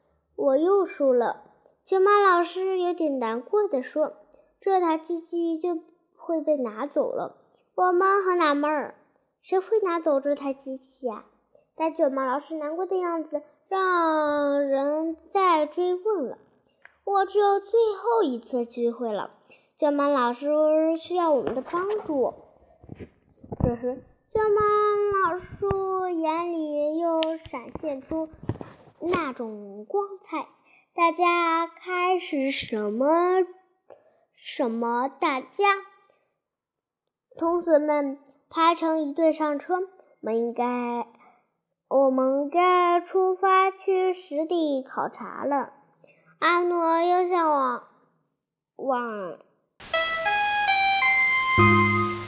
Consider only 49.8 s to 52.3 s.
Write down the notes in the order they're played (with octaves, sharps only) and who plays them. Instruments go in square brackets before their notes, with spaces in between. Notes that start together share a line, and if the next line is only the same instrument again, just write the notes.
[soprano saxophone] E5
G#5
G5
C6
[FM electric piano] G#2 F4 D#6